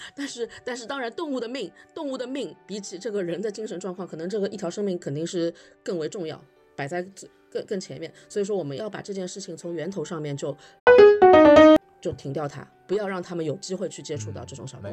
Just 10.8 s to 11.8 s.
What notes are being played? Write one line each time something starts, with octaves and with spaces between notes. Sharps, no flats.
B4
G#4
F#4
D#4
D4
D#4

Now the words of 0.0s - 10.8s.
但是但是，当然，动物的命，动物的命比起这个人的精神状况，可能这个一条生命肯定是更为重要，摆在更更前面。所以说，我们要把这件事情从源头上面就。